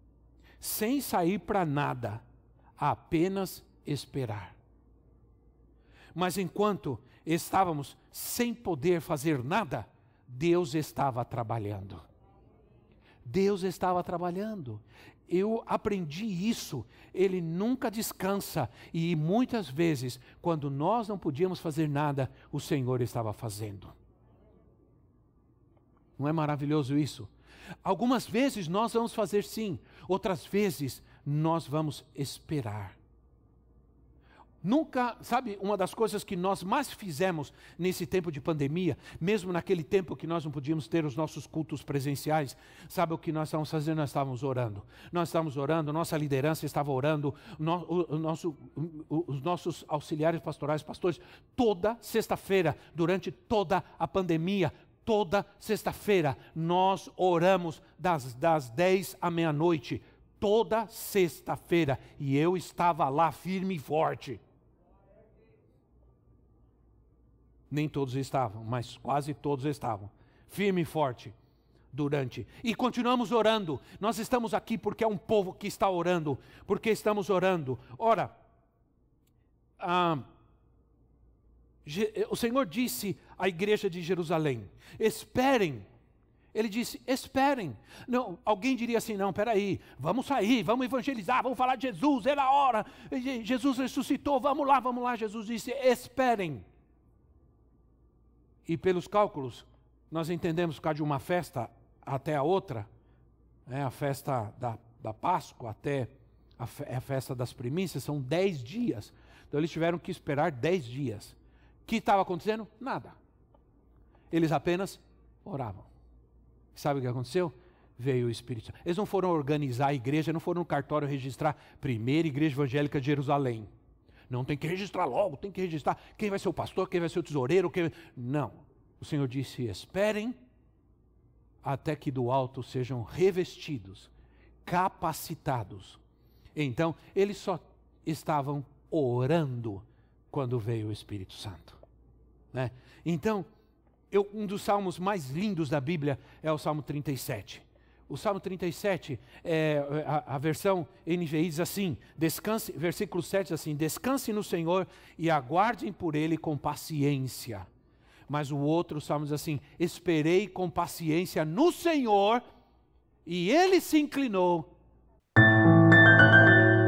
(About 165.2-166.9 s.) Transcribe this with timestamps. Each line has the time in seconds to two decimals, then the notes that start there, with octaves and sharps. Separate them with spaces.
165.36 A2 A6
165.65 E3
165.91 E3 A6
166.06 G6
166.19 A2 F#6
166.33 G6
166.46 F#3 A6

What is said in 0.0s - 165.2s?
Sem sair para nada, apenas esperar. Mas enquanto estávamos sem poder fazer nada, Deus estava trabalhando. Deus estava trabalhando. Eu aprendi isso. Ele nunca descansa. E muitas vezes, quando nós não podíamos fazer nada, o Senhor estava fazendo. Não é maravilhoso isso? Algumas vezes nós vamos fazer sim, outras vezes nós vamos esperar. Nunca, sabe, uma das coisas que nós mais fizemos nesse tempo de pandemia, mesmo naquele tempo que nós não podíamos ter os nossos cultos presenciais, sabe o que nós estávamos fazendo? Nós estávamos orando. Nós estávamos orando, nossa liderança estava orando, o, o nosso, os nossos auxiliares pastorais, pastores, toda sexta-feira, durante toda a pandemia, toda sexta-feira, nós oramos das, das 10 à meia-noite, toda sexta-feira, e eu estava lá firme e forte. Nem todos estavam, mas quase todos estavam. Firme e forte durante. E continuamos orando. Nós estamos aqui porque é um povo que está orando, porque estamos orando. Ora, o Senhor disse à igreja de Jerusalém: esperem. Ele disse: esperem. Não, alguém diria assim: não, peraí, vamos sair, vamos evangelizar, vamos falar de Jesus, era a hora. Jesus ressuscitou, vamos lá, vamos lá. Jesus disse: esperem. E pelos cálculos, nós entendemos que de uma festa até a outra, é a festa da, da Páscoa até a, é a festa das primícias, são dez dias. Então eles tiveram que esperar dez dias. O que estava acontecendo? Nada. Eles apenas oravam. Sabe o que aconteceu? Veio o Espírito Santo. Eles não foram organizar a igreja, não foram no cartório registrar primeira igreja evangélica de Jerusalém. Não, tem que registrar logo, tem que registrar quem vai ser o pastor, quem vai ser o tesoureiro. Quem... Não. O Senhor disse: esperem até que do alto sejam revestidos, capacitados. Então, eles só estavam orando quando veio o Espírito Santo. Né? Então, eu, um dos salmos mais lindos da Bíblia é o Salmo 37 o Salmo 37, é, a, a, versão NVI diz assim, descanse, versículo 7 diz assim, descanse no Senhor e aguardem por Ele com paciência. Mas o outro Salmo diz assim, esperei com paciência no Senhor e Ele se inclinou